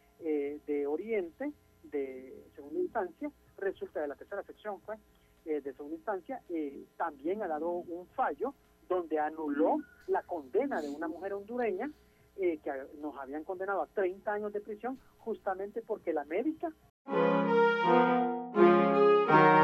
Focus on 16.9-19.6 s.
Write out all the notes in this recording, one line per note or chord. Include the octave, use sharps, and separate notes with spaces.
F3 G#3 C#4 B4
A#4
F3 B3
F3 G#3 C#4 F4
G#4
D#3 F#3 A#4